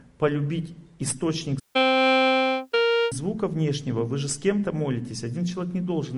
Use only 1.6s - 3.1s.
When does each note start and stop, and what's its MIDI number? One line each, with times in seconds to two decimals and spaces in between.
1.76 2.58 60
2.74 3.07 70